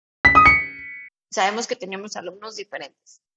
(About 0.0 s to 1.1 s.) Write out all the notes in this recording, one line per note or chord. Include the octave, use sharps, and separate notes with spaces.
B6
D#6
C#7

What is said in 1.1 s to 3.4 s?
sabemos que tenemos alumnos diferentes,